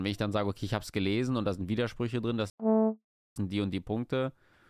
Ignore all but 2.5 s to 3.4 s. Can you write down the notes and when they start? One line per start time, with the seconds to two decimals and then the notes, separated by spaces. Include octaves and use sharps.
2.62 A3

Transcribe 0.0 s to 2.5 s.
Wenn ich dann sage, okay, ich habe es gelesen und da sind Widersprüche drin, das